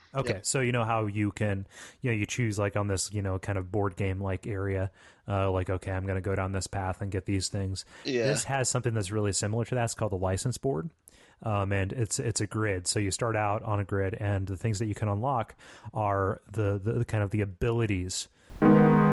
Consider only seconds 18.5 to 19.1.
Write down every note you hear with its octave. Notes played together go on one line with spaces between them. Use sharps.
D#3 G#3 B3 D#4